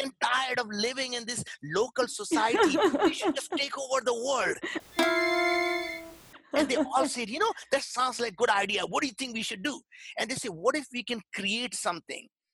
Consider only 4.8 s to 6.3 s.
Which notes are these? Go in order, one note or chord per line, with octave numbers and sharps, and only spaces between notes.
E4 F4 F5 A6 C7 C#7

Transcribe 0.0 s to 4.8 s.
and tired of living in this local society. We should just take over the world.